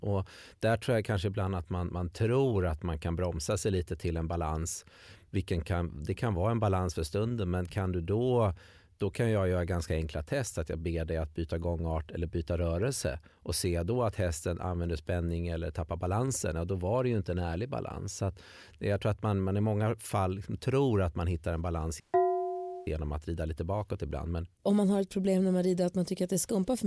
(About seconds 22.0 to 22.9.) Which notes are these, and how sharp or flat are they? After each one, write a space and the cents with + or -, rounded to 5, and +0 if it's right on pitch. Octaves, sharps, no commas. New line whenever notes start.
F#4 +0 F5 +0